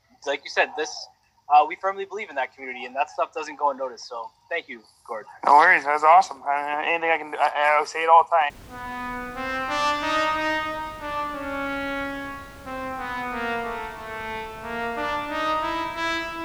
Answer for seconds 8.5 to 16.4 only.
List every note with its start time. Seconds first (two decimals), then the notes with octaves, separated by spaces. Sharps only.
8.70 B3
9.36 C4
9.69 D4
10.02 D#4
10.35 D#4
11.01 D4
11.35 C#4
12.66 C4
12.98 B3
13.32 A#3
13.65 A3
13.98 A3
14.64 A#3
14.97 D4
15.30 D#4
15.62 E4
15.95 E4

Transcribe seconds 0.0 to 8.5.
like you said this uh, we firmly believe in that community and that stuff doesn't go unnoticed. So thank you, Gord. No worries. That's awesome. Uh, anything I can, I, I say it all the time.